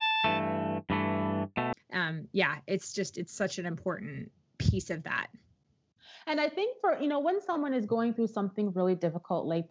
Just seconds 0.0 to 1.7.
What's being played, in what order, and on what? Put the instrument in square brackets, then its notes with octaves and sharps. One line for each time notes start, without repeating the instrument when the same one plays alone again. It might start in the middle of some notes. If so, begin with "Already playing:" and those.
Already playing: [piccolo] A5
[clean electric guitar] G2 E3 A3
G2 E3 A3
B2 A3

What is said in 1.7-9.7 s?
um, yeah, it's just it's such an important piece of that. And I think for, you know, when someone is going through something really difficult, like